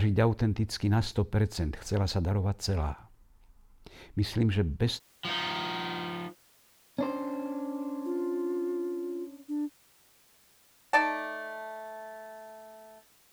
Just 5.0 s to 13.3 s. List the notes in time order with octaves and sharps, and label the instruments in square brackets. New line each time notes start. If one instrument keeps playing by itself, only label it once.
[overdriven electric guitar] F3 D#4
[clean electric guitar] C#4 D4 C5
[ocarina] F4
D4
[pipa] A3 D#4 D5 A5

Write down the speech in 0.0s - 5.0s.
žiť autenticky na 100%, chcela sa darovať celá. Myslím, že bez